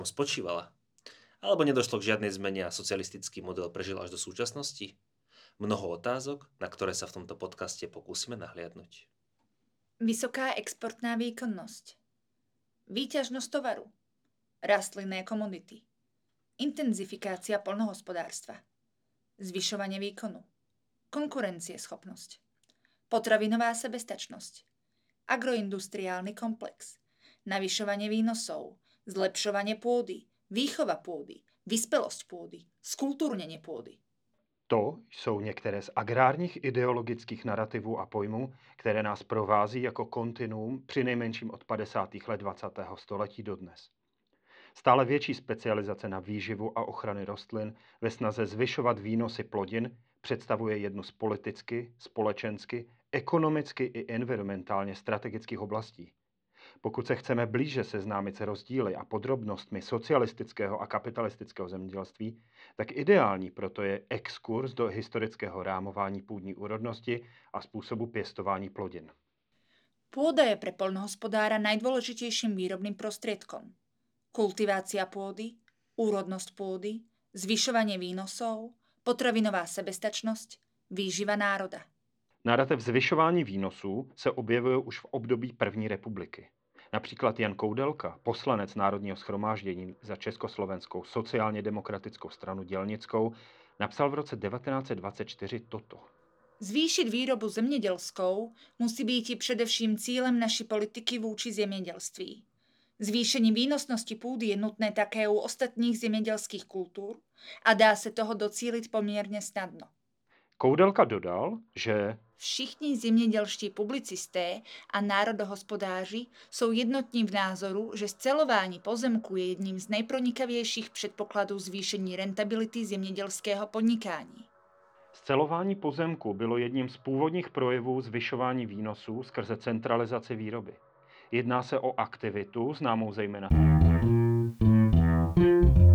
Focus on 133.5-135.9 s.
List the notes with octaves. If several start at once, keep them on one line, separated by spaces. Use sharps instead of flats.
D#2
E2
A#2
A2
E2
F3
C2
F2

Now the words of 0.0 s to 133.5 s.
spočívala? Alebo nedošlo k žiadnej zmene a socialistický model prežil až do súčasnosti? Mnoho otázok, na ktoré sa v tomto podcaste pokúsime nahliadnúť. Vysoká exportná výkonnosť. Výťažnosť tovaru. Rastlinné komodity. Intenzifikácia polnohospodárstva. Zvyšovanie výkonu. Konkurencieschopnosť. Potravinová sebestačnosť. Agroindustriálny komplex. Navyšovanie výnosov. Zlepšovanie pôdy výchova půdy, vyspělost půdy, skulturnenie půdy. To jsou některé z agrárních ideologických narrativů a pojmů, které nás provází jako kontinuum při nejmenším od 50. let 20. století do dnes. Stále větší specializace na výživu a ochrany rostlin ve snaze zvyšovat výnosy plodin představuje jednu z politicky, společensky, ekonomicky i environmentálně strategických oblastí. Pokud se chceme blíže seznámit se rozdíly a podrobnostmi socialistického a kapitalistického zemědělství, tak ideální proto je exkurs do historického rámování půdní úrodnosti a způsobu pěstování plodin. Pôda je pre polnohospodára najdôležitejším výrobným prostriedkom. Kultivácia pôdy, úrodnosť pôdy, zvyšovanie výnosov, potravinová sebestačnosť, výživa národa. Narrativ zvyšování výnosů se objevuje už v období první republiky. Například Jan Koudelka, poslanec Národního schromáždění za Československou sociálně demokratickou stranu dělnickou, napsal v roce 1924 toto. Zvýšit výrobu zemědělskou musí být i především cílem naší politiky vůči zemědělství. Zvýšení výnosnosti půdy je nutné také u ostatních zemědělských kultur a dá se toho docílit poměrně snadno. Koudelka dodal, že Všichni zemědělští publicisté a národohospodáři jsou jednotní v názoru, že scelování pozemku je jedním z nejpronikavějších předpokladů zvýšení rentability zemědělského podnikání. Scelování pozemku bylo jedním z původních projevů zvyšování výnosů skrze centralizaci výroby. Jedná se o aktivitu, známou zejména